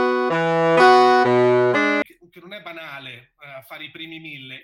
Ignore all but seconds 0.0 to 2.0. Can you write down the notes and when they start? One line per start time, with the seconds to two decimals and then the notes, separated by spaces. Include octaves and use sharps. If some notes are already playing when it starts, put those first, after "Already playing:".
Already playing: B3 F#4
0.30 E3
0.77 B3 F#4
1.24 B2
1.71 G#3 D4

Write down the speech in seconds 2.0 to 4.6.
che, che, non è banale eh, fare i primi mille.